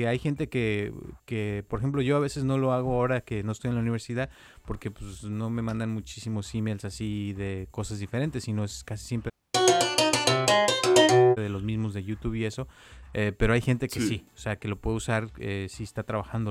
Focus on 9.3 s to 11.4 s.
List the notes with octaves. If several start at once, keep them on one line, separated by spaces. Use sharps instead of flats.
F#4
F3
D4
D#4
D4
C3
G#3
C5
D2
D#4
B2